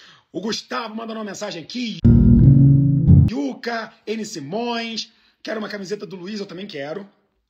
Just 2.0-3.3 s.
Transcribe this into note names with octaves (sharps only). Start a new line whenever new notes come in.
A1 D2 G2 A#2
C#3 E3
F2 G#2 C#3 E3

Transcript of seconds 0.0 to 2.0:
O Gustavo mandando uma mensagem aqui.